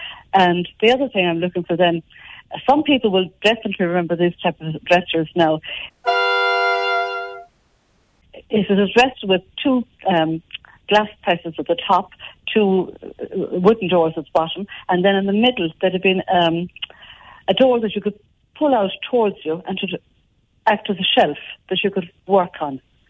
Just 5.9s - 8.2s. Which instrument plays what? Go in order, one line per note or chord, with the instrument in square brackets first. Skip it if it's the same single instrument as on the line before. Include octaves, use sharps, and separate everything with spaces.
[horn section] G4 B4 F5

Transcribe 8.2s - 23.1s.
Is it is dressed with two um, glass presses at the top, two uh, wooden doors at the bottom, and then in the middle there'd have been um, a door that you could pull out towards you and to act as a shelf that you could work on.